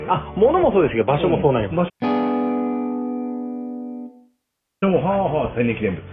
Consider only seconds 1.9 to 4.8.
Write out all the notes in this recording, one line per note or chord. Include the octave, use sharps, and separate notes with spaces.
B3 D4 G#4